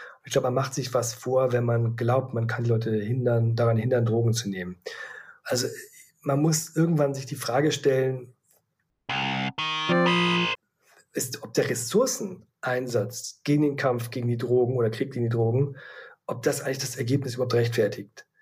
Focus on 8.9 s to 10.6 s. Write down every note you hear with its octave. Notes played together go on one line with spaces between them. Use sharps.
C2
D#3
F3 C4 D5
A#4 C5 B5 D#6